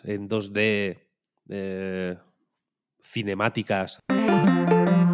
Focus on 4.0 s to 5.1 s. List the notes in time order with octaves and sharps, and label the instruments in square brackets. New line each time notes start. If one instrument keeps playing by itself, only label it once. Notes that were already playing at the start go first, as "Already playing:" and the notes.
[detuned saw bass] G3 [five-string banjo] C4
[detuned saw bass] A3
[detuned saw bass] G3 [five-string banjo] F4 A4
[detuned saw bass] D3
G3
[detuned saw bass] F3 [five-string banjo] C4
[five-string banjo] F4 A4
G3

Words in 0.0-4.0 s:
en 2D eh, cinemáticas,